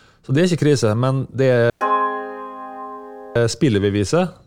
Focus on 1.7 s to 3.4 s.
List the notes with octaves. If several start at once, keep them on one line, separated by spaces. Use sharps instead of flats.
G#3 C4 G#5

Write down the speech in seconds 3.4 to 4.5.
spillet vi viser,